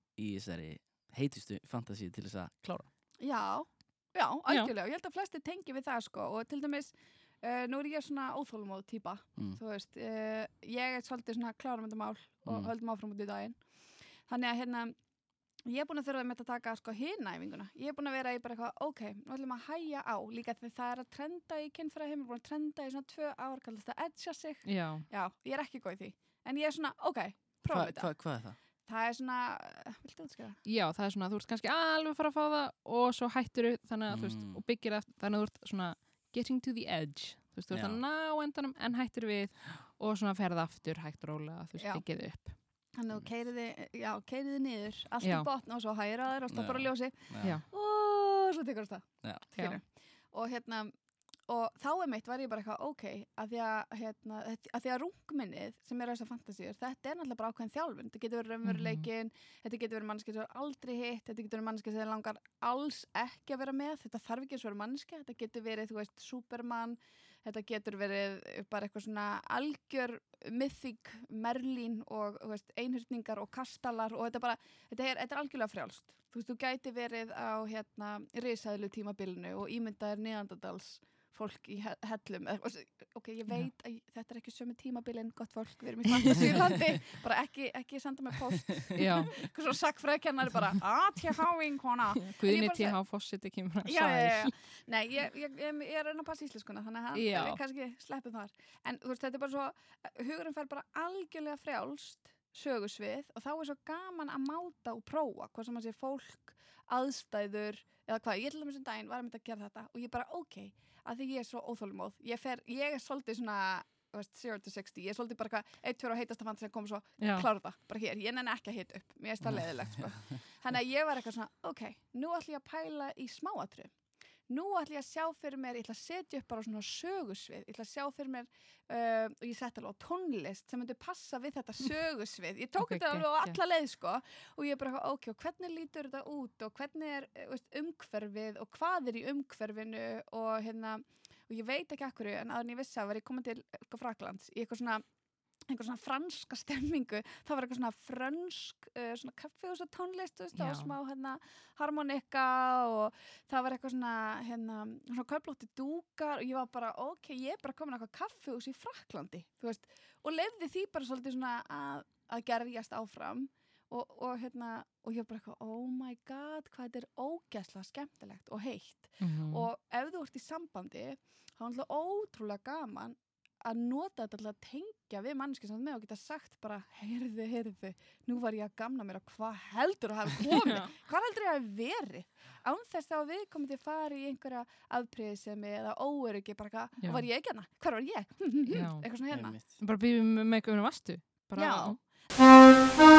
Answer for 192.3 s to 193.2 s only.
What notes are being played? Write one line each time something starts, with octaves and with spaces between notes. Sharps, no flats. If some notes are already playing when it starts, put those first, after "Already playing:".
C4
D#4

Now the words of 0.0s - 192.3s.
í þessari heitustu fantasíu til þess að klára. Já, já, algjörlega. Og ég held að flesti tengi við það sko. Og til dæmis uh, nú er ég svona óþólumóð típa mm. þú veist, uh, ég er svolítið svona klára með þetta mál og Mm. höldum áfram út í daginn. Þannig að hérna ég er búin að þurfa með að taka sko hinæfinguna ég er búin að vera í bara eitthvað, ok nú ætlum að hæja á, líka því það er að trenda í kynfæra heimil, búin að trenda í svona tvö ár kallast það edja sig, já, já, ég er ekki góð í því. En ég er svona, ok, Hva, prófa þetta. hva, hvað er það? það er svona, uh, viltu útskjöra? já, það er svona, þú ert kannski alveg að fara að fá það og svo hættur þannig að þú veist, Mm. og byggir það þannig að þú ert svona getting to the edge. Þú veist, þú ert að ná endanum en hættur við og svona ferða aftur hægt rólega, þú veist, byggið upp Þannig að þú keiriði, já, keiriði niður allt Já. í botn og svo hægir að þér og stoppar á ljósi. Já, og svo tekur það og hérna og þá er meitt var ég bara eitthvað ok að því að, hérna, að því að rungminnið sem er þessar fantasíur, þetta er náttúrulega bara ákveðin þjálfun, þetta getur verið raunveruleikin þetta getur verið mannski sem er aldrei hitt þetta getur verið mannski sem langar alls ekki að vera með, þetta þarf ekki að vera mannski þetta getur verið, þú veist, Superman þetta getur verið bara eitthvað svona algjör mythik Merlín og einhyrningar og kastalar og þetta bara þetta er, þetta er algjörlega frjálst. Þú veist, þú gæti verið á hérna fólk í he- hellum ok, ég veit að þetta er ekki sömu tímabilin, gott fólk, við erum í fantasílandi bara ekki, ekki senda mig post. Eitthvað svo sakfræðkennari bara hona bara T.H. Fawcett kemur að já, já, já, sæl. Nei, ég, ég, ég, ég er að passa íslenskuna þannig að Já. við kannski sleppum þar. En þú veist, þetta er bara svo hugurinn fer bara algjörlega frjálst sögusvið og þá er svo gaman að máta og prófa, hvað sem að sé fólk aðstæður eða hvað, ég til dæmis um daginn var að mynda að gera þetta og ég bara ok, að því ég er svo óþólumóð ég, fer, ég er svolítið svona veist, 0 to 60, ég er svolítið bara eitthvað eitt, tjóra og heitasta fant sem kom svo það, bara hér, ég nenni ekki að hita upp. Mér er það leiðilegt sko. þannig að ég var eitthvað svona, ok, nú ætlum ég að pæla í smáatru nú ætlum ég að sjá fyrir mér, ég ætla að setja upp bara svona sögusvið, ég ætla að sjá fyrir mér uh, og ég sett alveg á tónlist sem myndi passa við þetta sögusvið. Ég tók Ok, þetta alveg á alla leið sko og ég bara, ok, og hvernig lítur þetta út og hvernig er eh, veist, umhverfið og hvað er í umhverfinu og hérna, og ég veit ekki akkur en aðan ég vissi að var ég komin til Fraklands í eitthvað svona einhver svona franska stemmingu það var eitthvað svona frönsk uh, svona kaffehús og tónlist þú veist, það var Já. smá hérna, harmonika og það var eitthvað svona hérna, svona köflótti dúkar og ég var bara, ok, ég er bara komin að eitthvað kaffehús í Fraklandi, veist og lefði því bara svolítið svona að, að gerjast áfram og, og hérna, og ég var bara eitthvað, oh my god hvað þetta er ógæslega skemmtilegt og heitt Mhm. og ef þú ert í sambandi þá er alltaf ótrúlega gaman að nota þetta til að tengja við mannski sem með og geta sagt bara heyrðu, heyrðu, nú var ég að gamna mér að hvað heldur að hafa komið? Hvað heldur ég að hafa verið? Án þess að við komum til að fara í einhverja afbreyðisemi eða óöryggi bara hvað, var ég ekki hana, hvar var ég? Eitthvað svona hérna. Bara býðum með eitthvað um vastu bara, Já,